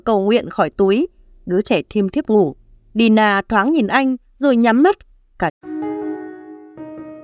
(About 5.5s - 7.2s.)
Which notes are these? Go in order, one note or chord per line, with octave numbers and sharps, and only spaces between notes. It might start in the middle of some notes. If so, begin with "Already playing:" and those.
D#4 F#4
G#4
F#4
D#4
D#4